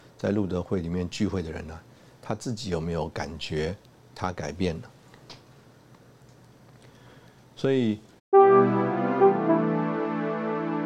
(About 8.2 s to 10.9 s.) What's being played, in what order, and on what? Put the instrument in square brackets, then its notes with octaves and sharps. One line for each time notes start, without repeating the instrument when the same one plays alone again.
[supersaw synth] B2 G3 B3 E4 [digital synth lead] G4
[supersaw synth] C3 G3 B3 F4
[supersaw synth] E3 A3 D4 [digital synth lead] G4
[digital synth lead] E4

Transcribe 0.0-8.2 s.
在路德会里面聚会的人呢，他自己有没有感觉他改变了？所以，